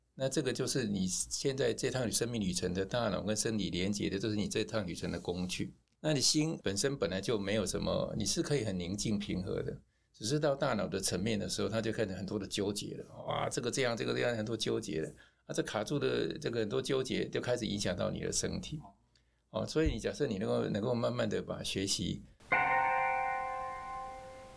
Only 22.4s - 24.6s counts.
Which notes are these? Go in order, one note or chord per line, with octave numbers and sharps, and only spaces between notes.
C5 F#5 G5 A5 A#5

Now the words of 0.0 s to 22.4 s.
那这个就是你现在这趟生命旅程的大脑跟身体连接的，就是你这趟旅程的工具。那你心本身本来就没有什么，你是可以很宁静平和的，只是到大脑的层面的时候，它就开始很多的纠结了。哇，这个这样，这个这样，很多纠结了。啊，这卡住的这个很多纠结，就开始影响到你的身体。哦，所以你假设你能够能够慢慢的把学习